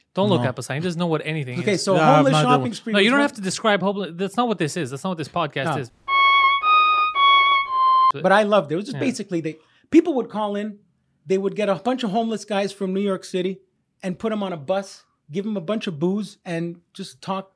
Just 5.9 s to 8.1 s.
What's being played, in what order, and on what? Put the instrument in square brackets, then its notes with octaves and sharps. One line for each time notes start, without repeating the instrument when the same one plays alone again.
[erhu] C#6
D#6
C#6
C6